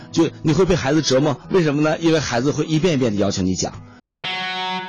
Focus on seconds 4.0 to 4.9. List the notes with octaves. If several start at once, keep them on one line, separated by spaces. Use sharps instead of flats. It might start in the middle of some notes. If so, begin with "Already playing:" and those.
F#3